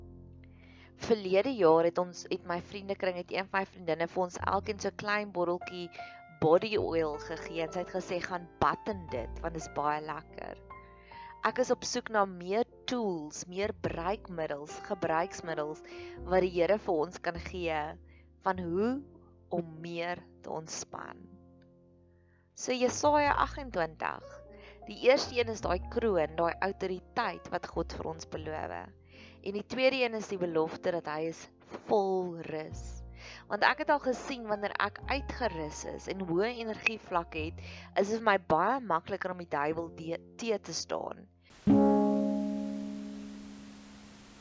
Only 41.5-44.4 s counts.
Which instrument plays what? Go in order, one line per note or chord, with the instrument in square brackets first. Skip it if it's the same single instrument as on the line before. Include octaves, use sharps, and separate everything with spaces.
[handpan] G#3 C#4